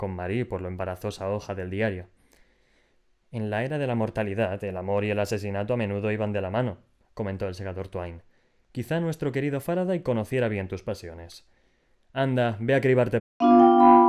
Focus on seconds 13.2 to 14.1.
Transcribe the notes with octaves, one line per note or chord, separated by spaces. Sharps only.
B3 D4 F4 F5
G5
B5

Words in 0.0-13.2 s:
con Marie por lo embarazosa hoja del diario. En la era de la mortalidad, el amor y el asesinato a menudo iban de la mano, comentó el segador Twain. Quizá nuestro querido Faraday conociera bien tus pasiones. Anda, ve a cribarte